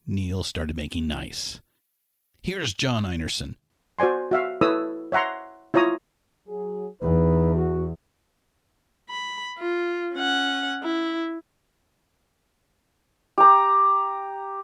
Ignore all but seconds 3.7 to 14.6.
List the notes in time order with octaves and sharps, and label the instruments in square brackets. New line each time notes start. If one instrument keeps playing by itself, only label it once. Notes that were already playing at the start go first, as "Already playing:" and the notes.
[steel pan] F#4 C5 D5 G#5 C6
F#4 E5 F5
E4 A4 B4 C#5 D#6 E6
C#5 E5 F#5 A#5 C6
E4 F4 C#5 A#5 D#6
[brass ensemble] F#3 G#4
[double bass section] E2 [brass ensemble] D#4 B4
[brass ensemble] F#4
[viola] B5
F4
C#4 F#5
E4
[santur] G4 A#5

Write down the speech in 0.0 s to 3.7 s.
Neil started making nice. Here's John Einarson